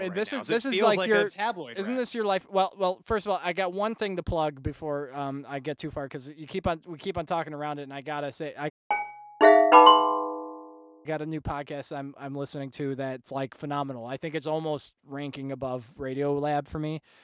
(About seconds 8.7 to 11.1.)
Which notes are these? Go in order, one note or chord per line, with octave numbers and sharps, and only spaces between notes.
G#5
D#4 G#4 E5 F5
D#4 B4 G5 A5 B5 D6
C6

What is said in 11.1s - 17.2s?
got a new podcast I'm I'm listening to that's like phenomenal. I think it's almost ranking above Radio Lab for me.